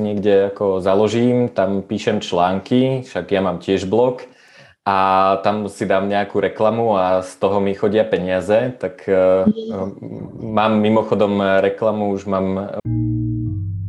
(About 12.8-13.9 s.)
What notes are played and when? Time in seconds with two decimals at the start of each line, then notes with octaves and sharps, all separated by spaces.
12.85 A#1 A#2 A#3 D#4
13.46 G1 G2 E3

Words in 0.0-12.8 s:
niekde ako založím, tam píšem články, však ja mám tiež blog a tam si dám nejakú reklamu a z toho mi chodia peniaze, tak mm. mám mimochodom reklamu, už mám